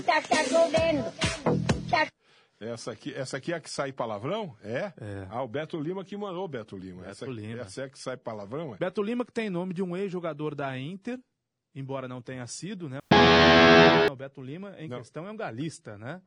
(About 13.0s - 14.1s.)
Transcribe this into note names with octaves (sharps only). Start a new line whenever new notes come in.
E4 G#4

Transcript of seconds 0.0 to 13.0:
Tá, tá chovendo. Essa aqui, essa aqui é a que sai palavrão? É? É. Ah, o Beto Lima que mandou o Beto Lima. Beto essa, Lima. essa é a que sai palavrão? É? Beto Lima, que tem nome de um ex-jogador da Inter, embora não tenha sido, né?